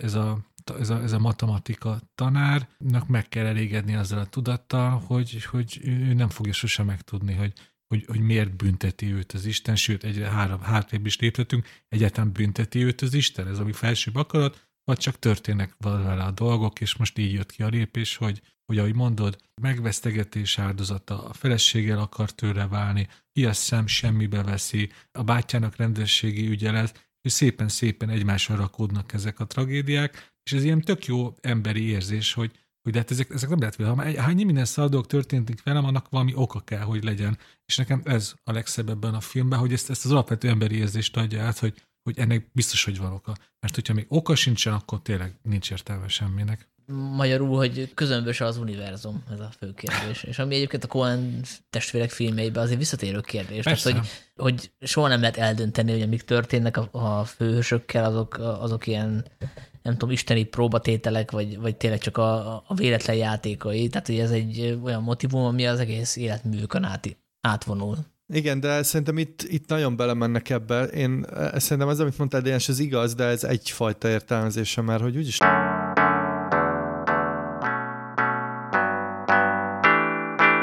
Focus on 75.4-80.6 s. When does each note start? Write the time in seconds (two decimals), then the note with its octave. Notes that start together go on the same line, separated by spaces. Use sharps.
75.41 F#2 D3 A3 C#4
75.97 F#2 D3 A3 C#4
76.52 E2 D3 F#3 A3
77.07 E2 D3 F#3 A3
77.62 B2 A3 C#4
78.18 B2 A3 C#4
78.73 G2 F#3 B3
79.28 G2 F#3 B3
79.84 E3 A3 D4 G4
80.39 E3 A3 D4 G4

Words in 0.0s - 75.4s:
ez a, ez a, ez a matematika tanárnak meg kell elégedni azzal a tudattal, hogy, hogy ő nem fogja sose megtudni, hogy hogy, hogy miért bünteti őt az Isten, sőt, egyre három, hátrébb is léphetünk, egyáltalán bünteti őt az Isten, ez a mi felsőbb akarat, vagy csak történnek vele a dolgok, és most így jött ki a lépés, hogy, hogy ahogy mondod, megvesztegetés áldozata, a feleséggel akar tőle válni, ilyen szem semmibe veszi, a bátyjának rendességi ügye lesz, és szépen-szépen egymásra rakódnak ezek a tragédiák, és ez ilyen tök jó emberi érzés, hogy, hogy de hát ezek, ezek nem lehet vele. Ha hány minden szaldók történtek velem, annak valami oka kell, hogy legyen. És nekem ez a legszebb ebben a filmben, hogy ezt, ezt az alapvető emberi érzést adja át, hogy, hogy ennek biztos, hogy van oka. Mert hogyha még oka sincsen, akkor tényleg nincs értelme semminek. Magyarul, hogy közömbös az univerzum, ez a fő kérdés. És ami egyébként a Cohen testvérek filmjeiben azért visszatérő kérdés. Tehát, hogy, hogy soha nem lehet eldönteni, hogy amik történnek a, a főhősökkel, azok, azok ilyen nem tudom, isteni próbatételek, vagy, vagy tényleg csak a, a véletlen játékai. Tehát, hogy ez egy olyan motivum, ami az egész életművőkön át, átvonul. Igen, de szerintem itt, itt nagyon belemennek ebbe. Én szerintem az, amit mondtál, Dénes, az igaz, de ez egyfajta értelmezése, mert hogy úgy is